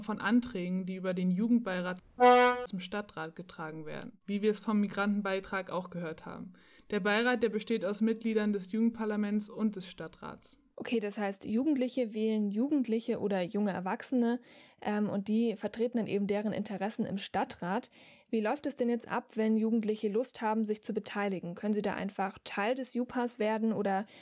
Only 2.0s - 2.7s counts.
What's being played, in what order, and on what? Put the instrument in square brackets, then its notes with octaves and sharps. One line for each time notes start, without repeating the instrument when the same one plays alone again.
[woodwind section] B3